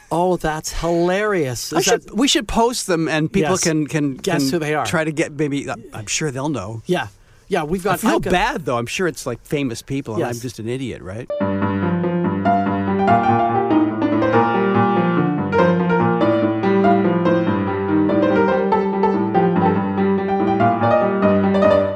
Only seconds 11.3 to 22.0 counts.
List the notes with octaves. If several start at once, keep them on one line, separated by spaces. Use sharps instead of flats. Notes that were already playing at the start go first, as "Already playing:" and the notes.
Already playing: D5
G2
G2
F3
F3
G2
G2 F5
G2
G3
G5
A#2 F5
G5
A#2
F5
A#2
G4
A2 D#4
A2
D4
A2
C5
A#2 A#4
G3
A#2
F3
D3
G2
A#4
F3 C5
F3
A#4
A#2
A2 D5
A2
G3
A2 F5
F3
A2 C5
G2
G3
D#3
A2 D5
C5
G3
A#4
C5
G3
G3 A4
G3
A4
A2
F3 G4
G2
G4
A4
G2
G3
G3
G5
A2
G5
A#2 F5
A#2 D5
D#5
G3
G2 D#5
G3
D5
G2 D#5
D5